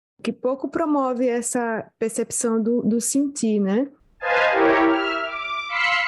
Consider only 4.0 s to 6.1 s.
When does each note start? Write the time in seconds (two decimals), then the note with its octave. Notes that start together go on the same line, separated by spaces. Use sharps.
4.20 B4 C5 D#5 F5 G#5 A5
4.51 E4 G4 A#4 C#5
4.88 E5 F6
5.25 D6
5.68 F5 B5 C6 E6 B6 C#7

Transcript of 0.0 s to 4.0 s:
que pouco promove essa percepção do, do sentir, né?